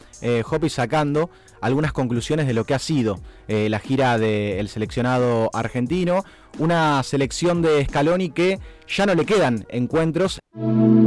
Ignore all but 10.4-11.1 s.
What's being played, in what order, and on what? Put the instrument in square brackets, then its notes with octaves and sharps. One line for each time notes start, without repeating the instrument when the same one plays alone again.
[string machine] B2 A3 E4